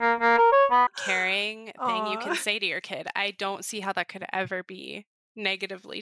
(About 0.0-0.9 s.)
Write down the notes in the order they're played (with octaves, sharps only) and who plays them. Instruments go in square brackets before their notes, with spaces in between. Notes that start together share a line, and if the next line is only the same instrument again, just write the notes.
[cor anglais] A#3
A#3
A#4
C#5
B3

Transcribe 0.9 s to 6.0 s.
caring thing you can say to your kid. I don't see how that could ever be negatively